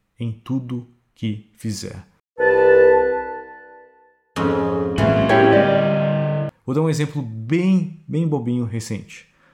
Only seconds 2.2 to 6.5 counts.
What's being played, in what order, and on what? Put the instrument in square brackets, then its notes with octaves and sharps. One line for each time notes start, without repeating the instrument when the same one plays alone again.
[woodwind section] C2 B4 A5
[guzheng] F2 G#2 C#4
[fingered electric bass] A2 G#3 A#3 [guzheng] E3 F4 [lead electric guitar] C#4 F#4
[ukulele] E4 G4 C#5 [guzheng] F4
[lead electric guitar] D3 D#5 [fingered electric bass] G3 [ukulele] D5